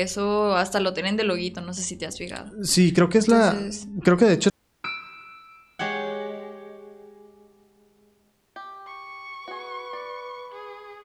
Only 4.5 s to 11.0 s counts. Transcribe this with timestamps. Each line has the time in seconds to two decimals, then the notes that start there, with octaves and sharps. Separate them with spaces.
4.84 E6 D7
5.79 G#3 G4 C#5 F#5
8.56 G4
8.87 C#6
9.48 F#4 G#4 B4
9.93 D5
10.52 G#4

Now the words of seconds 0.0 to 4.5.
eso hasta lo tienen de loguito. No sé si te has fijado. Sí, creo que es la. Creo que de hecho